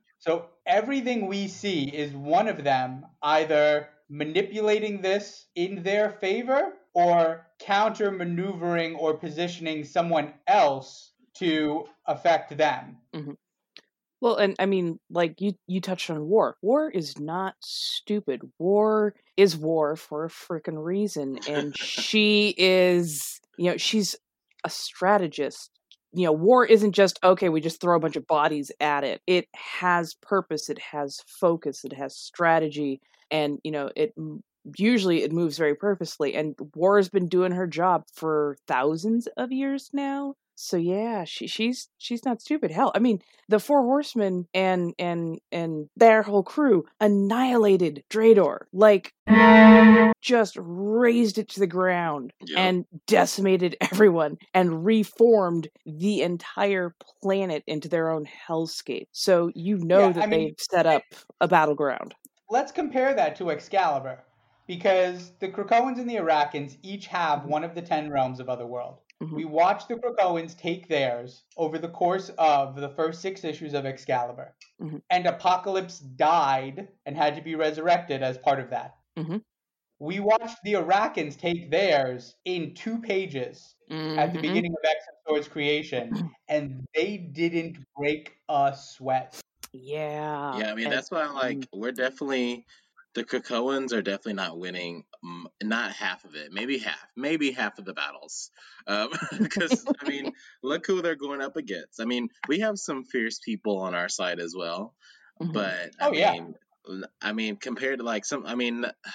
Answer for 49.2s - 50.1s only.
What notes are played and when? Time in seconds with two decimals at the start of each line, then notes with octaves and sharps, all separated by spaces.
49.30 A3 A#4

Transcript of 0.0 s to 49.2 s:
So everything we see is one of them either manipulating this in their favor or counter maneuvering or positioning someone else to affect them. Mm-hmm. Well, and I mean, like you you touched on war. War is not stupid. War is war for a freaking reason, and she is, you know, she's a strategist. You know, war isn't just okay. We just throw a bunch of bodies at it. It has purpose. It has focus. It has strategy, and you know, it usually it moves very purposely. And war has been doing her job for thousands of years now. So yeah, she she's she's not stupid. Hell, I mean, the four horsemen and and and their whole crew annihilated Dryador, like